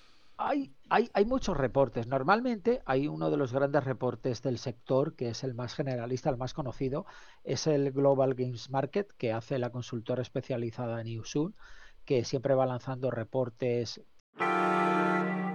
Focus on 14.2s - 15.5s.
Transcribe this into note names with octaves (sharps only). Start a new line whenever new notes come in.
D#3 F#3 F4 G4 A4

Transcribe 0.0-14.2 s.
Hay, hay, hay, muchos reportes. Normalmente hay uno de los grandes reportes del sector, que es el más generalista, el más conocido, es el Global Games Market, que hace la consultora especializada en Newsun, que siempre va lanzando reportes